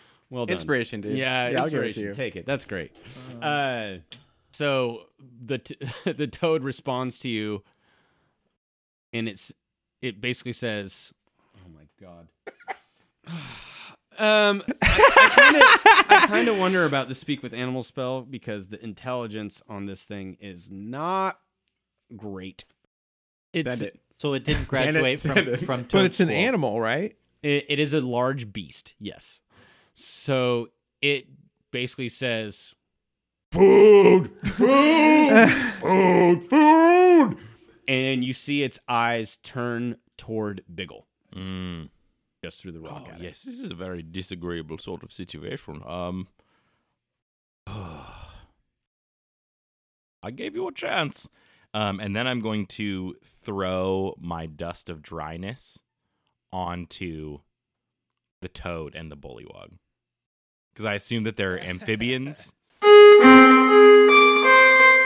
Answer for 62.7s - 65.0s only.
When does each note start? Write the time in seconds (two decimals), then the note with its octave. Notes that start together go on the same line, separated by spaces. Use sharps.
62.83 G#4
63.21 C4
63.68 G#4
64.10 D6
64.45 C5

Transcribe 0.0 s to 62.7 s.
Well done. Inspiration, dude. Yeah, yeah I'll give it to inspiration. you. Take it. That's great. Uh, so the t- the toad responds to you, and it's it basically says, "Oh my god." um, I I kind of wonder about the speak with animal spell because the intelligence on this thing is not great. It's Send. So it didn't it, graduate from send it. from. But it's an animal, right? It, it is a large beast, yes. So it basically says, "Food, food, food, food," and you see its eyes turn toward Biggle Mm. just through the rock. Oh, at it. yes, this is a very disagreeable sort of situation. Um, I gave you a chance. Um, and then I'm going to throw my dust of dryness onto the toad and the bullywug. Because I assume that they're amphibians,